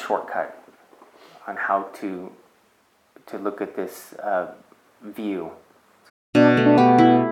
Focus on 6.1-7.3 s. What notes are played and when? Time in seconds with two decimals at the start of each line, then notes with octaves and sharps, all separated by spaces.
6.35 B2 D4
6.57 A3
6.66 D4
6.77 B3 G4
6.98 E4